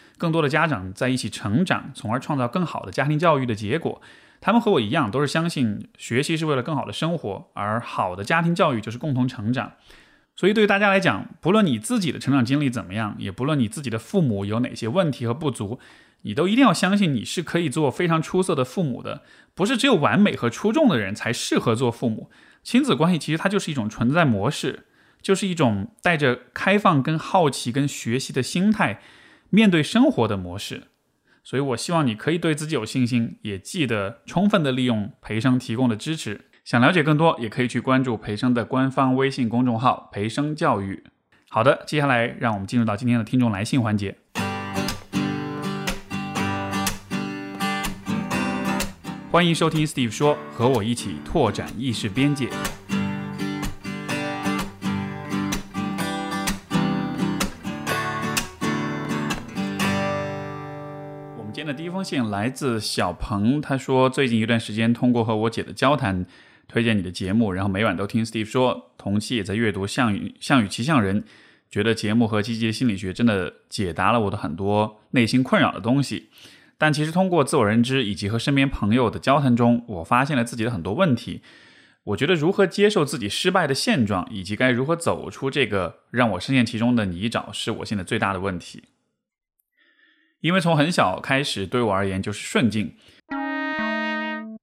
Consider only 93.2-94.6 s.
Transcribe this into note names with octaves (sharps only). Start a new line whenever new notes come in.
C#4 D#4
A3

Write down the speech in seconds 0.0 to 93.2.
更多的家长在一起成长，从而创造更好的家庭教育的结果。他们和我一样，都是相信学习是为了更好的生活，而好的家庭教育就是共同成长。所以对于大家来讲，不论你自己的成长经历怎么样，也不论你自己的父母有哪些问题和不足，你都一定要相信你是可以做非常出色的父母的。不是只有完美和出众的人才适合做父母。亲子关系其实它就是一种存在模式，就是一种带着开放、跟好奇、跟学习的心态面对生活的模式。所以，我希望你可以对自己有信心，也记得充分的利用培生提供的支持。想了解更多，也可以去关注培生的官方微信公众号“培生教育”。好的，接下来让我们进入到今天的听众来信环节。欢迎收听 Steve 说，和我一起拓展意识边界。我们今天的第一封信来自小鹏，他说最近一段时间通过和我姐的交谈，推荐你的节目，然后每晚都听 Steve 说，同期也在阅读《项羽项羽骑象人》，觉得节目和积极的心理学真的解答了我的很多内心困扰的东西。但其实通过自我认知以及和身边朋友的交谈中，我发现了自己的很多问题。我觉得如何接受自己失败的现状，以及该如何走出这个让我深陷其中的泥沼，是我现在最大的问题。因为从很小开始，对我而言就是顺境。